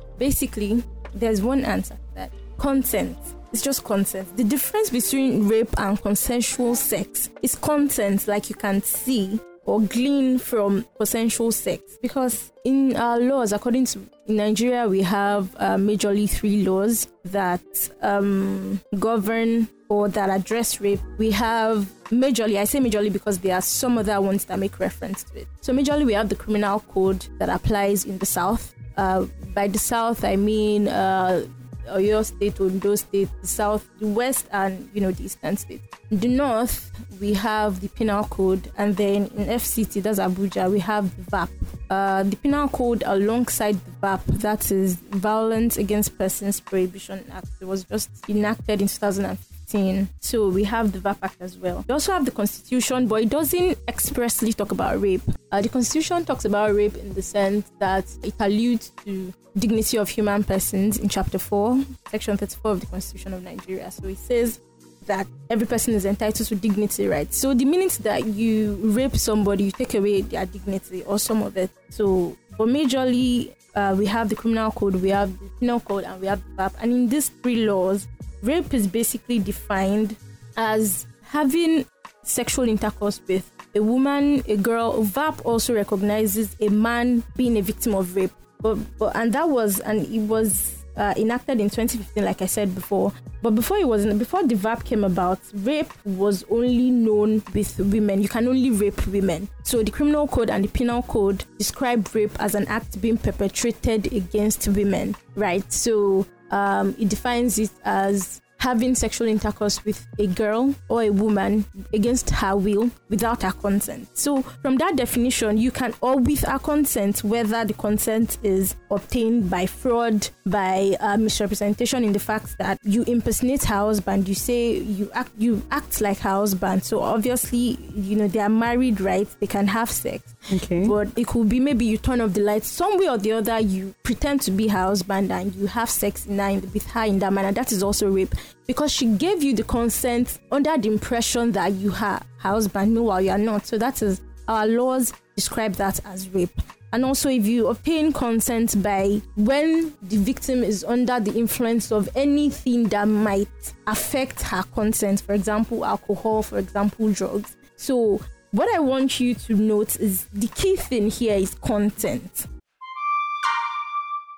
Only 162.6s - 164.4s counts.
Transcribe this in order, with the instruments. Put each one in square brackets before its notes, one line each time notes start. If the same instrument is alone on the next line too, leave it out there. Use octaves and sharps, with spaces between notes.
[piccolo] C6
D6
[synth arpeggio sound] A#5 C6 F6